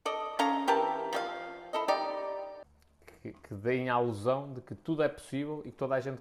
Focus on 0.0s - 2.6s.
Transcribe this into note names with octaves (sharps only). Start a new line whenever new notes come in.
A4 D5 D#5
C#4 A4 F5 A#5
E3 G4 A#4 A5
F3 G4 F5
E4 A4 D#5
D#4 G4 D5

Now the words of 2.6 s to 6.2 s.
Que, que deem a alusão de que tudo é possível e que toda a gente